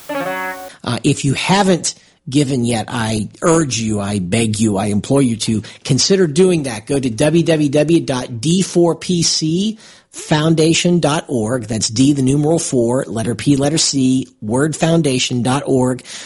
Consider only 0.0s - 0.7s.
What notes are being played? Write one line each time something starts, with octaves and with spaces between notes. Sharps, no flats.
D4
C#4
F3
F#3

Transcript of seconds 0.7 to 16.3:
Uh, if you haven't given yet, I urge you, I beg you, I implore you to consider doing that. Go to www.d4pc wordfoundation.org. That's D, the numeral four, letter P, letter C, wordfoundation.org.